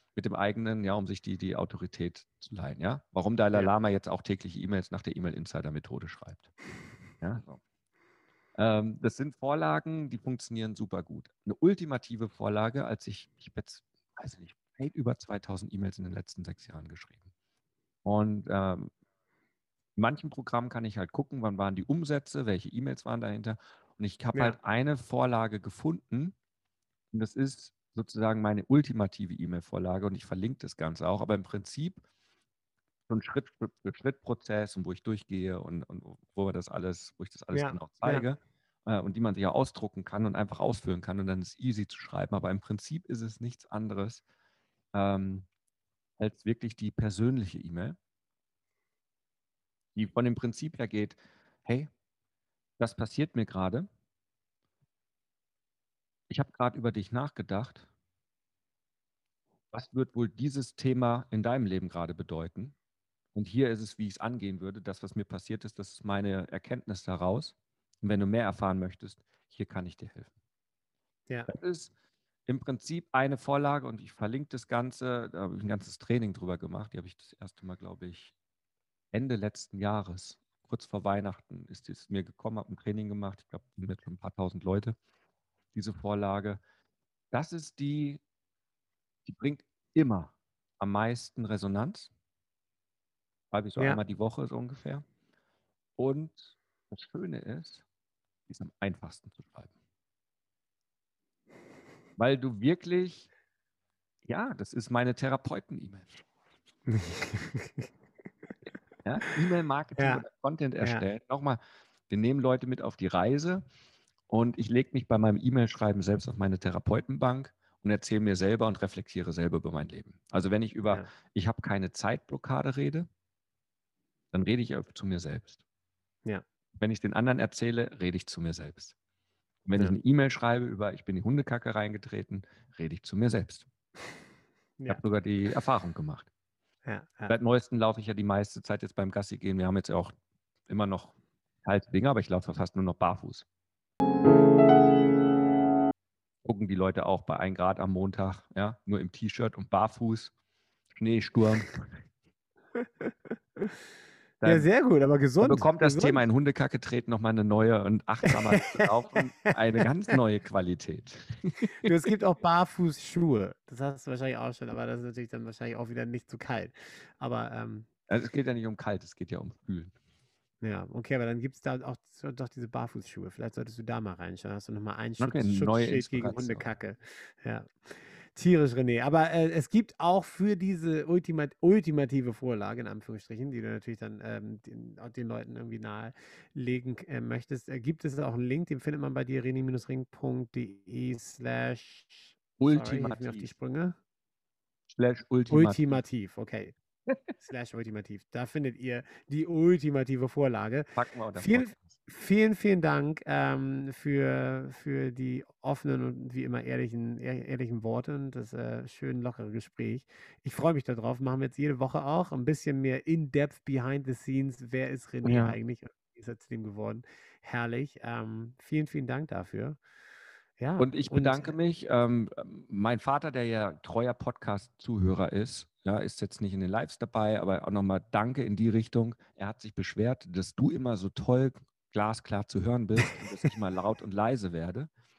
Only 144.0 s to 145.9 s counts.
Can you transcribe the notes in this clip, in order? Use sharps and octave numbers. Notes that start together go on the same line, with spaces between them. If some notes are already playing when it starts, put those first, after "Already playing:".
Already playing: C#3 F#3 A3 C4 G#5
C#3 E3 A3
E5
F#5